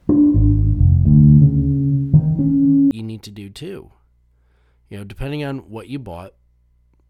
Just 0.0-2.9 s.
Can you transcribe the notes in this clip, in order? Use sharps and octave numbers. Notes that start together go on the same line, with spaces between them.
D4
G#1
F1
D2
C#3
D#3
C#4